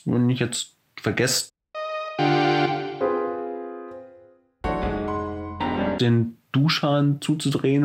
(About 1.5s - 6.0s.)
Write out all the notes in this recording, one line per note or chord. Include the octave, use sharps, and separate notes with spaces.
D#5
D3 F4 G4 F#5 G5
C4 F4 G#4 B4
E3 F#3 D4 E4 F#4 A4 C5 C#5
F1 G#2 G#3
F#5 B5 C6
F2 G#2 B2 D3 G4 A#5
G3 C#4 D4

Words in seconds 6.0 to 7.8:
den Duschhahn zuzudrehen